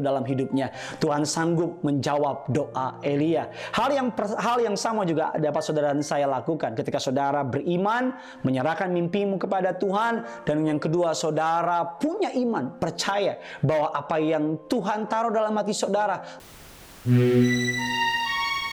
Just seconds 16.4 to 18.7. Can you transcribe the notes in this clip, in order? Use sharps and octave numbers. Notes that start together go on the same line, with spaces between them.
B2
B6
A#5
C#6